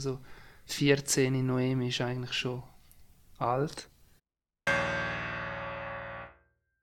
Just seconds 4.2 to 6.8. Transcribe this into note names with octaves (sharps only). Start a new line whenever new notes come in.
A#1 D#2 C#5 G6 C7